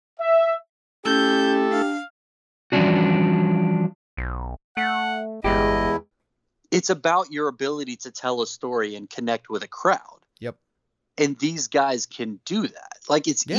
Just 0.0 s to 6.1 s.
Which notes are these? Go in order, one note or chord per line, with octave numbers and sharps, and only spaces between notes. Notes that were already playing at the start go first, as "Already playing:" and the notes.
E5
A3 C#4 E4 G4 A4 G6
D4 F5
E3 F3 G3 C#4 D4 F#4
B1
A3 F#5
G1 E2 G#3 E4 G4 D#5